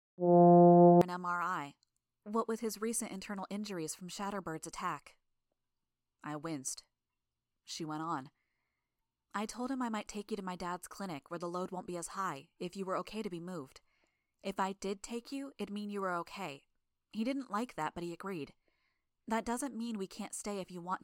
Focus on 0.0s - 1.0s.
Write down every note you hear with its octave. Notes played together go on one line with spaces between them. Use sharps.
F3